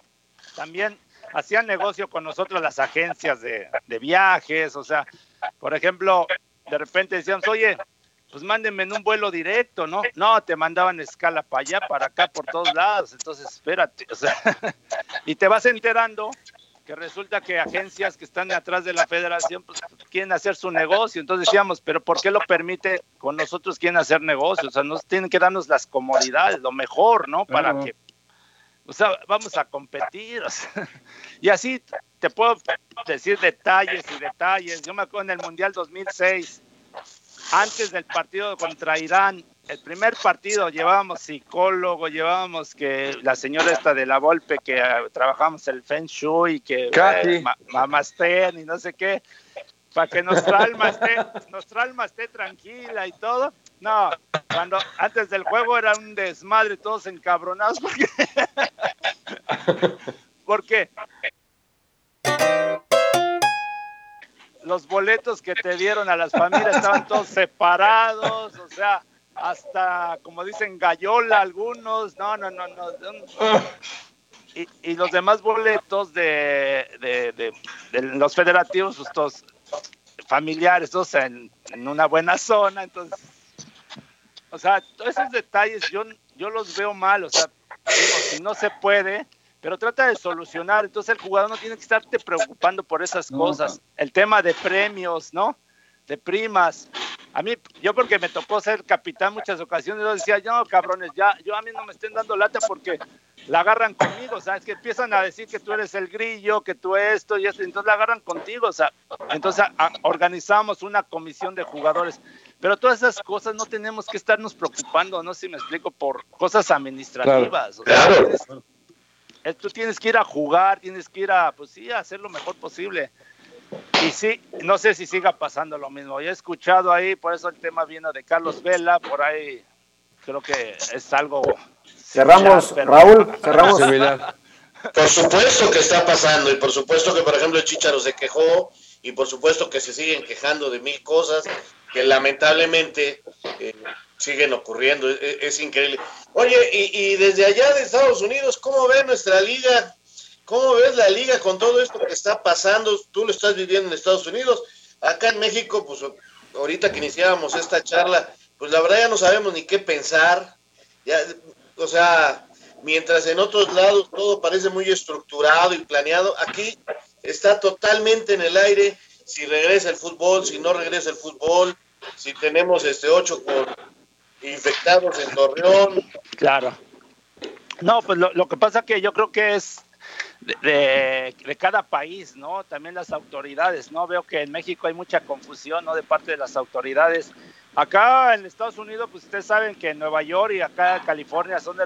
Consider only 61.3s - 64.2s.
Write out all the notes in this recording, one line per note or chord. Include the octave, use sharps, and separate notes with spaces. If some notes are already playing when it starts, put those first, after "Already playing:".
D4 F#4 F5
E3 D#4 G4 C5
C5 C#5 E5
F4
G#5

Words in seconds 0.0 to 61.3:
también hacían negocio con nosotros las agencias de, de viajes, o sea, por ejemplo, de repente decíamos, oye, pues mándenme en un vuelo directo, ¿no? No, te mandaban escala para allá, para acá, por todos lados. Entonces, espérate, o sea, y te vas enterando que resulta que agencias que están atrás de la federación pues, quieren hacer su negocio. Entonces decíamos, pero ¿por qué lo permite con nosotros quieren hacer negocios? O sea, nos tienen que darnos las comodidades, lo mejor, ¿no? Para que, o sea, vamos a competir. O sea, y así te puedo decir detalles y detalles. Yo me acuerdo en el Mundial 2006 antes del partido contra Irán, el primer partido llevábamos psicólogo, llevábamos que la señora esta de la Volpe, que uh, trabajamos el Feng Shui, que eh, y no sé qué, para que nuestra alma esté, nuestra alma esté tranquila y todo. No, cuando antes del juego era un desmadre, todos encabronados porque, porque